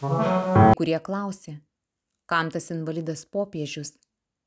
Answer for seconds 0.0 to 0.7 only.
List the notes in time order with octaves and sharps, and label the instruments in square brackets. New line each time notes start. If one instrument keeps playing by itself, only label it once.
[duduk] C#3
E3
A3
F#3
F#3
[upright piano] A2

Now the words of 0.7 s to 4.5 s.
kurie klausė, kam tas invalidas popiežius.